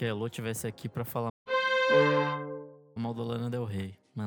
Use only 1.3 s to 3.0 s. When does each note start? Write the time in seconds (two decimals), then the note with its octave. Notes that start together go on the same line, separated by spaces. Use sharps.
1.49 C5
1.91 D3